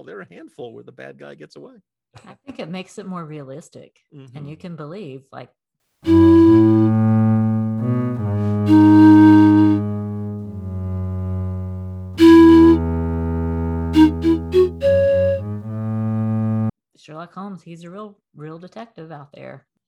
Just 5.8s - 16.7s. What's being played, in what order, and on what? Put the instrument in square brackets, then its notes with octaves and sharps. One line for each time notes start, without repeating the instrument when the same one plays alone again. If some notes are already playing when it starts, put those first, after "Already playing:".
[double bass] F#2 [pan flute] E4
[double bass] A2
B2
G#2
[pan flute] D#4
[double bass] F#2
[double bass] E2 [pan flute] E4
[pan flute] D#4
E4
F#4
[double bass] F#2 [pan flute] C#5
[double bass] F#2
G#2
A2